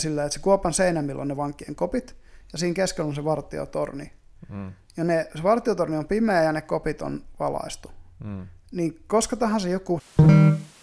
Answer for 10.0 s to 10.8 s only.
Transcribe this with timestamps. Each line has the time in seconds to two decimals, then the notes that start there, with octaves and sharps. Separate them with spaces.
10.19 D#3
10.24 E3
10.29 G3